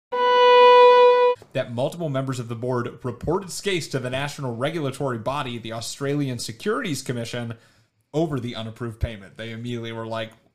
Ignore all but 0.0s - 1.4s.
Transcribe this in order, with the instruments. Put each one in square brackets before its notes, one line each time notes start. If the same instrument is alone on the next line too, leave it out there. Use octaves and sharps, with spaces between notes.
[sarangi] B4